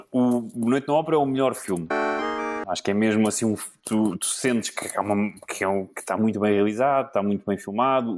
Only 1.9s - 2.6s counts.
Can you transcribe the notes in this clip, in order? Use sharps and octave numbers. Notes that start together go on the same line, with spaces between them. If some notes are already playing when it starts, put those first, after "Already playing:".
Already playing: A3 D4 F#4 A4 G5
A#3 D#4 G#4 C6
D6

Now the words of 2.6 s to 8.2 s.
Acho que é mesmo assim, um, tu, tu, sentes que, é uma, que, é um, que está muito bem realizado, está muito bem filmado.